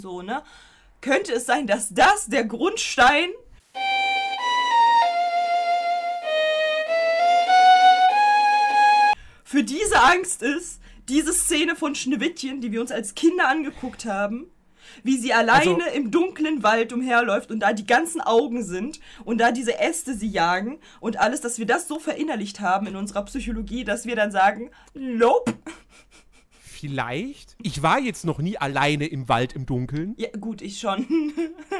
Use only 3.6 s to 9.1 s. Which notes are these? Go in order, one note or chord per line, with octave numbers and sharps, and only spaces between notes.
G5
B5
A#5
F5
D#5
E5
F5
F#5
G#5
G#5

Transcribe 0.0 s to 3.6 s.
so, ne? Könnte es sein, dass das der Grundstein